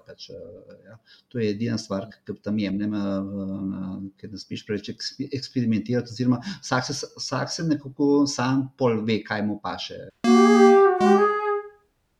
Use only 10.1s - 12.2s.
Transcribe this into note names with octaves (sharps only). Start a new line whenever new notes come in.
A#3 F#4
G4
G#4
G4
F#4
G#3 F#4
G4
G#4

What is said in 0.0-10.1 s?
Pač, uh, ja. To je edina stvar, ki tam jemljem, uh, ker ne spiš preveč eksperimentirati, oziroma vsak se, vsak se nekako sam pol ve, kaj mu paše.